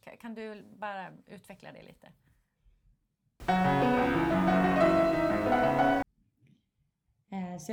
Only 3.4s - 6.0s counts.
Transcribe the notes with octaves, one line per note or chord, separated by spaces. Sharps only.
F#3 F#4
C#3
B3
C#2
E3
F#2 E4
F#1 F#4
F#1 F#4
D#5
E3 E5
E3
D#4
G#2
B3
F#5
C#3 E5
C#4 F#5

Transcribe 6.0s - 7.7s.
Eh, så